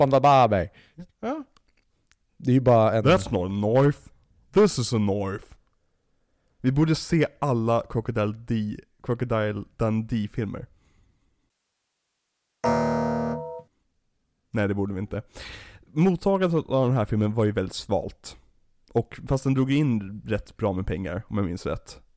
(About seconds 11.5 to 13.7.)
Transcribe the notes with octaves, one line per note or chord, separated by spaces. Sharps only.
D#2 A#2 B4 E5 A#5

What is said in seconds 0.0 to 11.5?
on the barbie' Ja. Det är ju bara en... That's not north. This is a north. Vi borde se alla Crocodile, D, Crocodile Dundee-filmer.